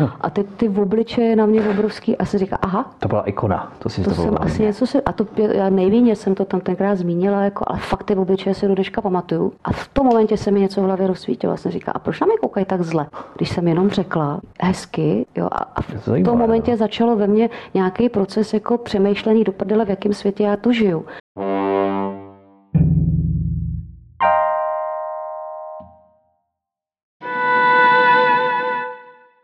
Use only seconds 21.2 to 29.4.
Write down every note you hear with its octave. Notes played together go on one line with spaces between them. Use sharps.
G2
A#1 E2 D3 E3
D#5 F5 G5 A#5 C6
B4 A5